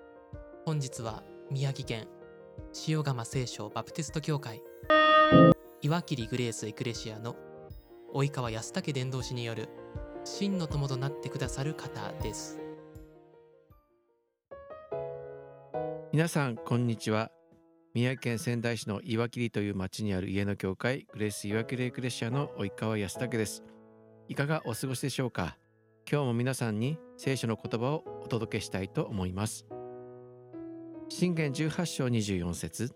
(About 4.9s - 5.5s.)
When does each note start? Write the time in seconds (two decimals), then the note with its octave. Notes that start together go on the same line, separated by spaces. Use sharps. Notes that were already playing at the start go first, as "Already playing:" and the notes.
Already playing: D#4
5.31 C#3 E3 A3 C4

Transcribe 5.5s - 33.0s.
岩切グレースエクレシアの及川安武伝道師による真の友となってくださる方です。皆さんこんにちは。宮城県仙台市の岩切という町にある家の教会グレース岩切エクレシアの及川安武です。いかがお過ごしでしょうか？今日も皆さんに聖書の言葉をお届けしたいと思います。信玄18章24節。